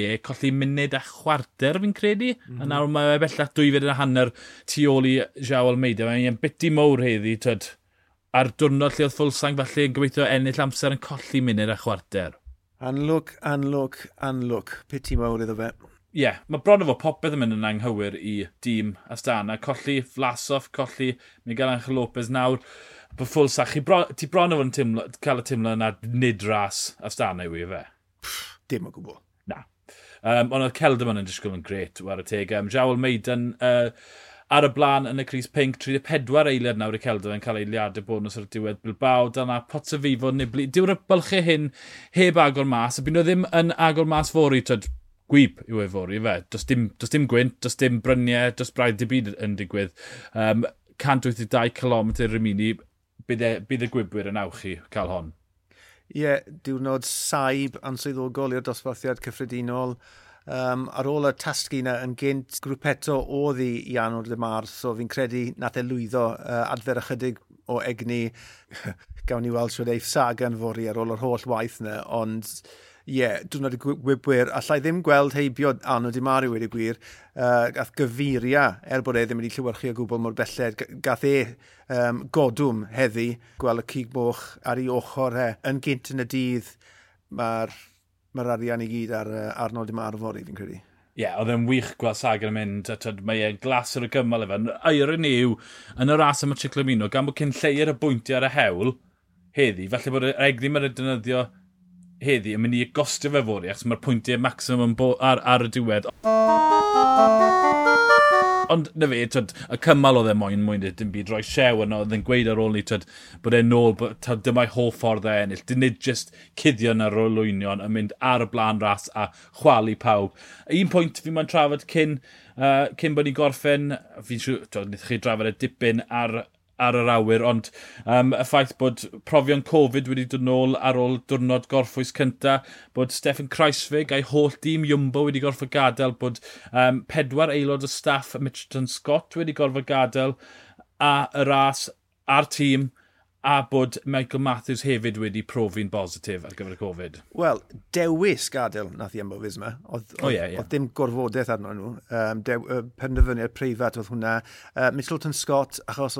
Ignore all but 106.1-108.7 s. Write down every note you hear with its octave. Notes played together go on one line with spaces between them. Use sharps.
A3
D#4
G#4
C4
A3
F#4
D4
A#4
D5
F#4